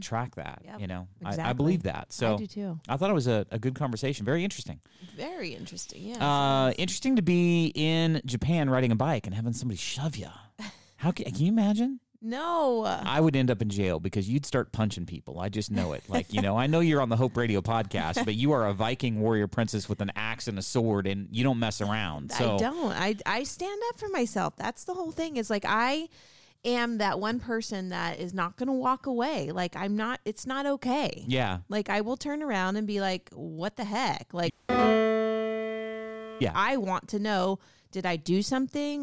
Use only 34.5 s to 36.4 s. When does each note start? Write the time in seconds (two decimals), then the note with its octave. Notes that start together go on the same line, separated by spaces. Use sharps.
34.69 B3
34.79 A3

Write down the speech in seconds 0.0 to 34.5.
attract that. Mm-hmm. Yep, You know, I, I believe that. So I do too. I thought it was a, a good conversation. Very interesting. Very interesting. Yeah. Uh, interesting to be in Japan riding a bike and having somebody shove you. How can, can you imagine? no. I would end up in jail because you'd start punching people. I just know it. Like, you know, I know you're on the Hope Radio podcast, but you are a Viking warrior princess with an axe and a sword and you don't mess around. So I don't. I I stand up for myself. That's the whole thing. Is like I am that one person that is not going to walk away. Like I'm not. It's not okay. Yeah. Like I will turn around and be like, "What the heck?" Like